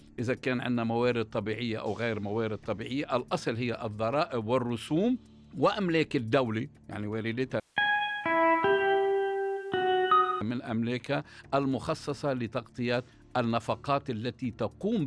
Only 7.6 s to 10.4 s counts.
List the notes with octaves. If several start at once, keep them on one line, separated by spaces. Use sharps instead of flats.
G#5
E4
G4
F#4
D#6